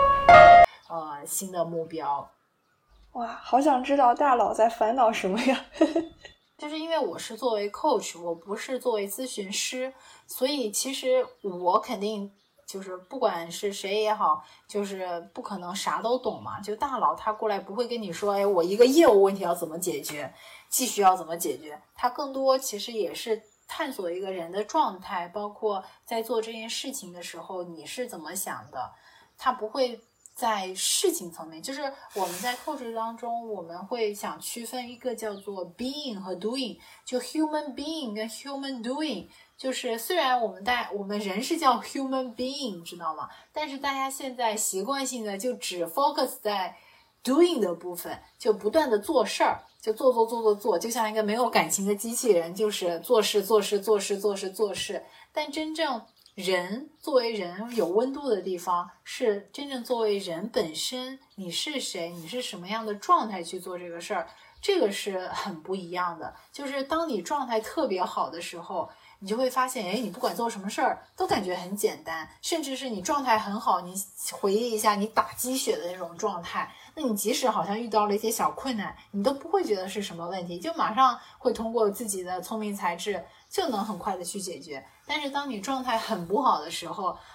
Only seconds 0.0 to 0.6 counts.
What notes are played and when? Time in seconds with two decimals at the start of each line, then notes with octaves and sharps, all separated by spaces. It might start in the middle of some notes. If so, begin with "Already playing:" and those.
Already playing: C#5
0.29 F5
0.34 D#5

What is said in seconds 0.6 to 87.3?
呃新的目标。哇，好想知道大佬在烦恼什么呀？就是因为我是作为 coach，我不是作为咨询师，所以其实我肯定就是不管是谁也好，就是不可能啥都懂嘛。就大佬他过来不会跟你说，哎，我一个业务问题要怎么解决，继续要怎么解决。他更多其实也是探索一个人的状态，包括在做这件事情的时候你是怎么想的。他不会。在事情层面，就是 我们在 coach 当中，我们会想区分一个叫做 being 和 doing，就 human being 跟 human doing。就是虽然我们大我们人是叫 human being，知道吗？但是大家现在习惯性的就只 focus 在 doing 的部分，就不断的做事儿，就做做做做做，就像一个没有感情的机器人，就是做事做事做事做事做事。但真正人作为人有温度的地方，是真正作为人本身，你是谁，你是什么样的状态去做这个事儿，这个是很不一样的。就是当你状态特别好的时候，你就会发现，哎，你不管做什么事儿都感觉很简单，甚至是你状态很好，你回忆一下你打鸡血的那种状态，那你即使好像遇到了一些小困难，你都不会觉得是什么问题，就马上会通过自己的聪明才智就能很快的去解决。但是当你状态很不好的时候，